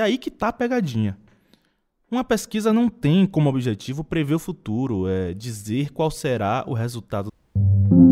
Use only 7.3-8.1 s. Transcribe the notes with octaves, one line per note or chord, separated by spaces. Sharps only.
G2
F3 C4